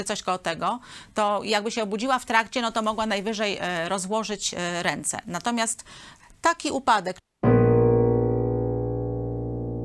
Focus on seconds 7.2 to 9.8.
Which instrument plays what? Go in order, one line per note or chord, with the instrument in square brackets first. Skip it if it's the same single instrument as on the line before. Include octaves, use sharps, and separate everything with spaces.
[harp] A#1 B3 A#4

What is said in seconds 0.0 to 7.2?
coś koło tego, to jakby się obudziła w trakcie, no to mogła najwyżej e, rozłożyć e, ręce. Natomiast taki upadek,